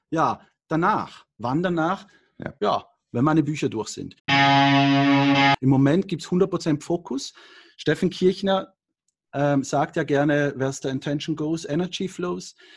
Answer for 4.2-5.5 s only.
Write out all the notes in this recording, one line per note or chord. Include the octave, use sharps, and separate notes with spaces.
C#3
C#3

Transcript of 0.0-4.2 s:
Ja, danach. Wann danach? Ja, ja wenn meine Bücher durch sind.